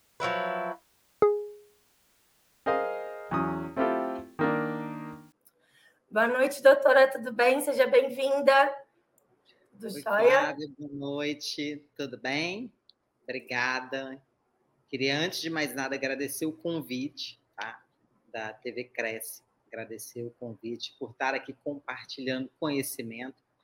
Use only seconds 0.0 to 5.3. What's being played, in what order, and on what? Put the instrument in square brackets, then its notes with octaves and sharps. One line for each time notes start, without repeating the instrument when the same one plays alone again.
[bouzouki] F3 F#3 E4 B4
[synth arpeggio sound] G#4
[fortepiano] G#4 A#4 C5 D#5 F5 D#6
E2 F#3 C#4 D#6
A3 C4 E4 F4 G4 A4
D#3 A#3 D4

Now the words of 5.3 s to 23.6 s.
Boa noite, doutora, tudo bem? Seja bem-vinda. Tudo jóia? Boa noite, tudo bem? Obrigada. Queria, antes de mais nada, agradecer o convite? Da TV Cresce. Agradecer o convite por estar aqui compartilhando conhecimento,